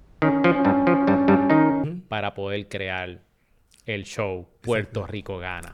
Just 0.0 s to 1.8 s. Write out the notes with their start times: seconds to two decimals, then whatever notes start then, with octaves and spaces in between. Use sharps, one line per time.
0.22 D#3 C#4
0.44 F3
0.55 C#4
0.65 G2 G3
0.87 F3
1.07 G2 G3
1.28 G2 G3
1.50 D#3 D#4